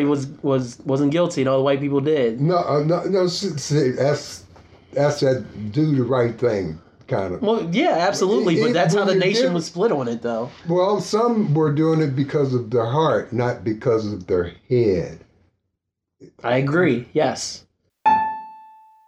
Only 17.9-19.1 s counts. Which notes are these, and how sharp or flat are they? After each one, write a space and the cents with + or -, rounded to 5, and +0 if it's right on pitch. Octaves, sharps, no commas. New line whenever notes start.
A5 -10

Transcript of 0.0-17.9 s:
he was was wasn't guilty, and all the white people did. no, uh, no, no. See, that's that's that do the right thing kind of. Well, yeah, absolutely, but It- that's how the nation was split on it, though. Well, some were doing it because of their heart, not because of their head. I agree. Yes.